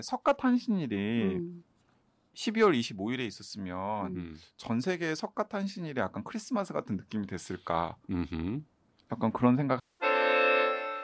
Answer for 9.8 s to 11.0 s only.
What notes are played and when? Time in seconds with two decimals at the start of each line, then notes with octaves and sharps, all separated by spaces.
10.02 C4 D4 F4 A4 C5 C#5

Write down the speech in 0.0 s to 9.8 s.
석가탄신일이 음. 12월 25일에 있었으면 음, 전 세계 석가탄신일이 약간 크리스마스 같은 느낌이 됐을까? 음흠. 약간 그런 생각